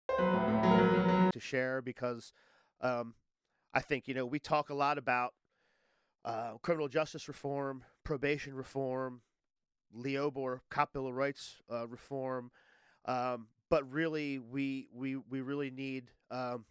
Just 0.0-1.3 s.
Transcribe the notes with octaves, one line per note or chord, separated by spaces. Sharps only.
C5
F#3 B4
A2
A2
F#3
A#4
F#3 B4
F#3
F#3